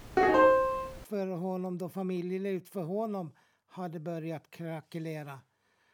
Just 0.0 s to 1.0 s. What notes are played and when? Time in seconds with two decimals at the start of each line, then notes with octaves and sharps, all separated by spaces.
0.17 F#4
0.23 G#4
0.28 D#4
0.34 C5